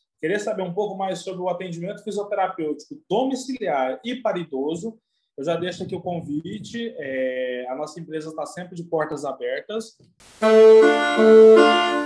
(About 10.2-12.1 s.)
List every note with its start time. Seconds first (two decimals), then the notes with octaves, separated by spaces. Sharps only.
10.43 A3
10.81 D4 F4
11.17 A3
11.54 D4 F4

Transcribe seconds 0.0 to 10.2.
querer saber um pouco mais sobre o atendimento fisioterapêutico domiciliar e para idoso, eu já deixo aqui o convite. É, a nossa empresa está sempre de portas abertas